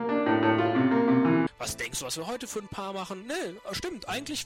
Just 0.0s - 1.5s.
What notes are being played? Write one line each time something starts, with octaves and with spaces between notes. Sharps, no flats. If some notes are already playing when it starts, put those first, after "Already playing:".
Already playing: A#3
D4
A2
A2
F4
C3
A#3
C3
E3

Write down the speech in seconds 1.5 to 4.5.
Was denkst du, was wir heute für ein Paar machen? Nee, stimmt, eigentlich...